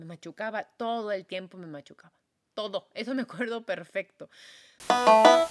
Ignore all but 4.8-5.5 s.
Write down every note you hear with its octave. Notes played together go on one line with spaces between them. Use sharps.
B3
A3
B3 E4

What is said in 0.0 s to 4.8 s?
me machucaba, todo el tiempo me machucaba, todo, eso me acuerdo perfecto.